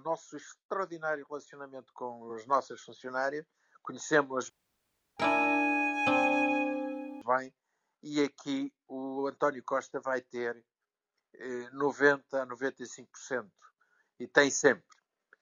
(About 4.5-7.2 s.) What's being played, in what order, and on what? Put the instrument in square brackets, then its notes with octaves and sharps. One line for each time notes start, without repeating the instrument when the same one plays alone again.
[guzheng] D4 E4 A#4 [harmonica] G#5
[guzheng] C4 D4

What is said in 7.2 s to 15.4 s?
bem e aqui o António Costa vai ter eh, 90 a 95%. E tem sempre.